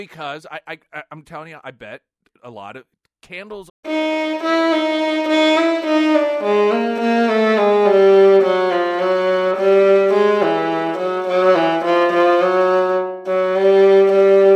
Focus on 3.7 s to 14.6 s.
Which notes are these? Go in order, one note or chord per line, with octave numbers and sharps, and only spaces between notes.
D#4
E4
D#4
D#4
E4
D#4
D4
G#3
A#3
A#3
A3
G#3
G3
F#3
F3
F#3
G3
G#3
E3
F#3
F#3
E3
F3
F3
F#3
F#3
G3
G3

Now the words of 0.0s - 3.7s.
because I, I, I- I'm telling you, I bet a lot of candles